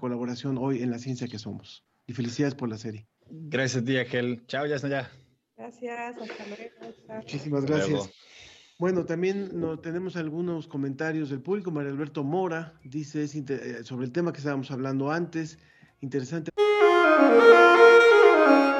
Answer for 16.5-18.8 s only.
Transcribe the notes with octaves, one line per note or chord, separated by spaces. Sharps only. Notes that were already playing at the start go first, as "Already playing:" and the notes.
G#4
F4
D#4
C#4
A#3
A#4
F4
A#4
A#4
G#4
F4
D#4
C#4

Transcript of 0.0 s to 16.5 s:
colaboración hoy en la ciencia que somos. Y felicidades por la serie. Gracias, Día Gel. Chao, Yanaya. Gracias, hasta luego. Muchísimas gracias. Bueno, también no, tenemos algunos comentarios del público. María Alberto Mora dice eh, sobre el tema que estábamos hablando antes. Interesante